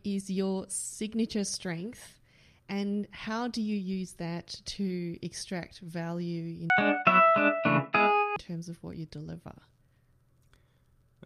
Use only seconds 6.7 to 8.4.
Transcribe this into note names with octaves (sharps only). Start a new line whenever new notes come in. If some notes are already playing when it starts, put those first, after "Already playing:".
Already playing: F#5
G#3 D4
F#3 B3 E4 E5
G#3 D4
C#3 E3 A3 D4
G#3 B3 E4 G#4